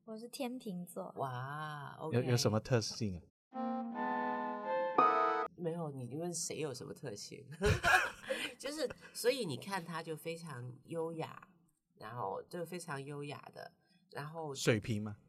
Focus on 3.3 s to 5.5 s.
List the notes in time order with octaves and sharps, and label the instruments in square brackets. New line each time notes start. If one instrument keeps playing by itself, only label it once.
[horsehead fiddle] A#3 [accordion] C4
[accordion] G#3 [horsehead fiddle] B3 A5
[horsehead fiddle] C5 A5
[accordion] E4 A4 F#5 [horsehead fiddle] A#4 E5 [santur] D#6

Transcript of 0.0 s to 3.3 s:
我是天秤座。哇有，OK，有什么特性啊？